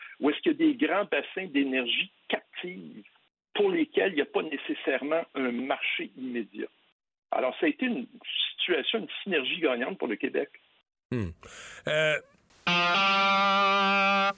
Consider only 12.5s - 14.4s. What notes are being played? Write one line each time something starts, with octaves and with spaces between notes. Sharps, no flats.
F3
G3